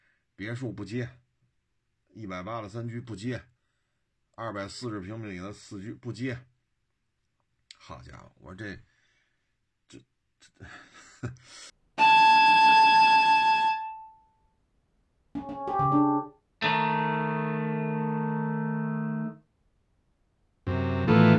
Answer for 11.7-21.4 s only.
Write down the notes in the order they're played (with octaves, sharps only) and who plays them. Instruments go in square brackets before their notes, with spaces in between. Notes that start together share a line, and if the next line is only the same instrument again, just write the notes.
[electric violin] A5 G#6
[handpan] C#4
C#4
G4
C#3
D4
[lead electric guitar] D#3 A3
[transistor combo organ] F#2 C3
A2 D#3 E3 A3 B3 F4